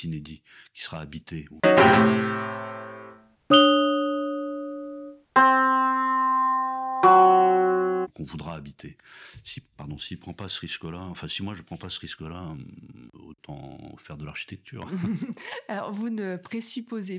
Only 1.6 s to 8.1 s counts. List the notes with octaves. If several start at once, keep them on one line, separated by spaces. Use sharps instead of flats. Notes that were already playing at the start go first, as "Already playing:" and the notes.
F#3 C#4 D#4
A#1 F#2 A2 C3 G5
A2 C3
D4 C#5 D#6 F#6 F7 G7
C4
F#3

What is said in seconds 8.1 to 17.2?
qu'on voudra habiter. Si, pardon, s'il prend pas ce risque-là, enfin, si moi je prends pas ce risque-là, autant faire de l'architecture. Alors, vous ne présupposez